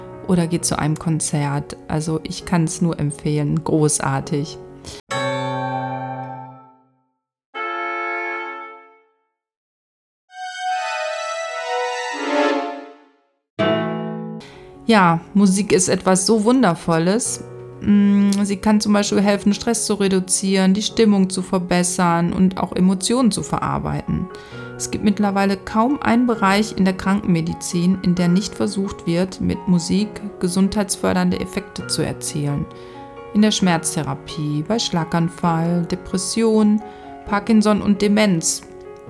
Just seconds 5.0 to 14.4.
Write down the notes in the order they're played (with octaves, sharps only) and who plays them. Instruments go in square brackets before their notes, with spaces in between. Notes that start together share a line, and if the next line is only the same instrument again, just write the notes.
[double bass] C3 [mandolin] A4 [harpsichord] C#5 [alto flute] G5
[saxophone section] C#4 F4 A4
[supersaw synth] F#5 G6
D#5 E5 A5 F#6 D#7
E5 B6
B4 F#5 A#5
A5 A#5 B6
C#4 D4 F4 G#4 A4
[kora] E3 A3 F#4